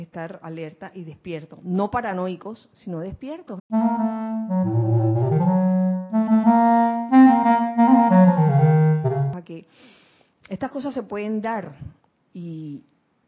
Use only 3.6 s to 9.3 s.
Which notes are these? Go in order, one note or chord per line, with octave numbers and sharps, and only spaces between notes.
A3
A#3
A3
F#3
A2
A#2
A2
A#2
A2
A#2
C3
D#3
F3
F#3
A3
A3
A#3
C4
A#3
A#3
A#3
C4
A#3
F#3
F3
D#3
C#3
D#3
C3
C#3